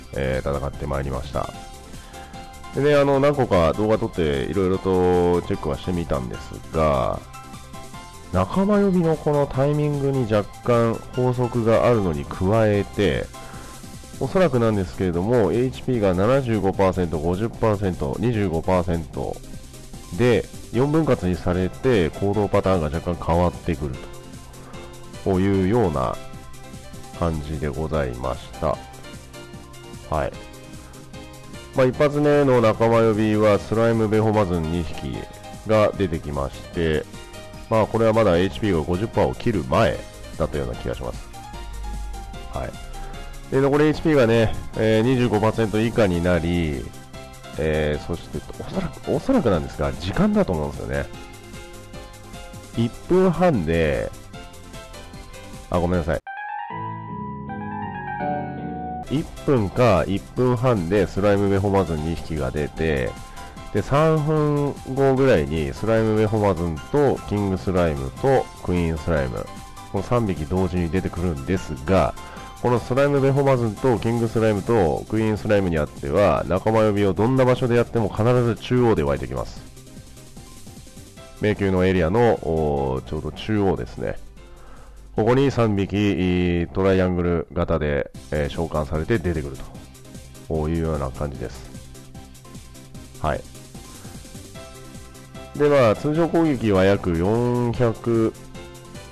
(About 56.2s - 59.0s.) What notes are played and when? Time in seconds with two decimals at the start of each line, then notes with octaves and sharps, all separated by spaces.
56.27 G5
56.37 G#5
56.49 A5
56.59 A#5
56.70 A1 A2 E3 A3 B5
57.07 D#2 C#3 F3 G#3
57.45 A1 G2 D#3 G#3 B3 G5
57.61 G#5
57.71 A5
57.82 G#1 F#2 C#3 F#3 A#5
57.94 G#5
58.07 G5
58.20 F2 C#3 F#3 A3 D4 F#5
58.57 D#2 D3 F3 A#3